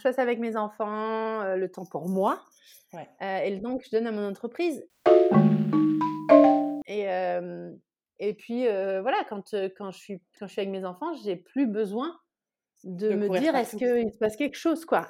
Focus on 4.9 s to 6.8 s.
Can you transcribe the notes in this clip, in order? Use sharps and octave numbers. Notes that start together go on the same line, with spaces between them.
F4 F#4 A4 D#5 F5
D#3 G#3 A3
D#4
B5
D4 C#5 D#5 E5
G5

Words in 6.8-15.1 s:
Et, et puis voilà, quand, quand, je suis, quand je suis avec mes enfants, j'ai plus besoin de, me dire est-ce qu'il se passe quelque chose, quoi?